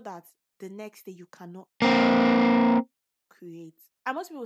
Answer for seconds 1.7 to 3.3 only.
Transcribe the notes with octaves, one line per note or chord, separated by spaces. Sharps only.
A#3 C4